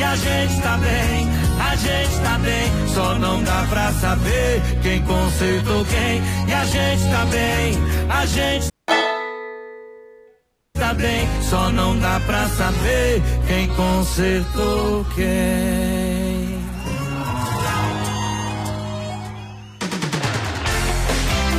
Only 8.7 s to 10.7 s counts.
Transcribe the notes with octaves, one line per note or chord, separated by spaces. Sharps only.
B3 A4 E5 A5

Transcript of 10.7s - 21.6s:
tá bem, só não dá pra saber quem consertou quem.